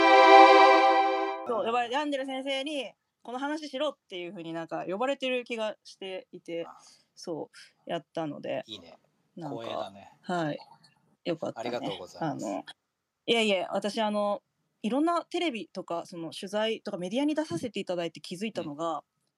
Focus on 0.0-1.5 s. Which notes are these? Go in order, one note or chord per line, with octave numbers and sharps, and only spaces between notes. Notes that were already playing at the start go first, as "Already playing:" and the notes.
Already playing: E4 G4 C5 G5